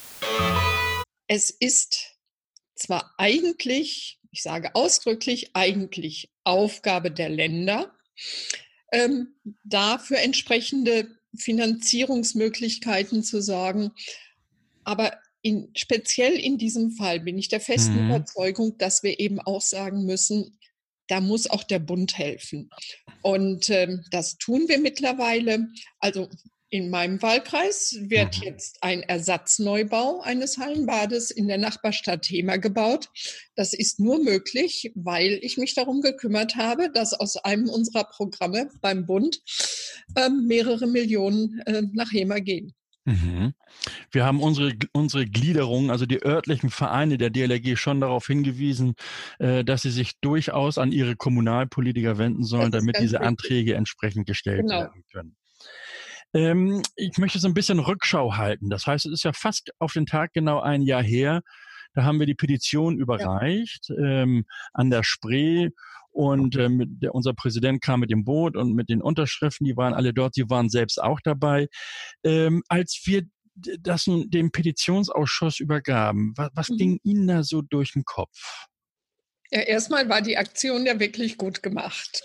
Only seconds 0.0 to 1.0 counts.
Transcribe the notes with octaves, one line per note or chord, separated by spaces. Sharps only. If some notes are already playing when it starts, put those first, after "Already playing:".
A4 C#5
F2 D#6
B4 B5